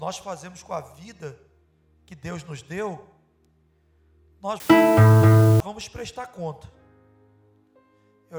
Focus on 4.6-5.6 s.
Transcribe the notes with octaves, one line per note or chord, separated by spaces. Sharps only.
A3 E4
A2
A2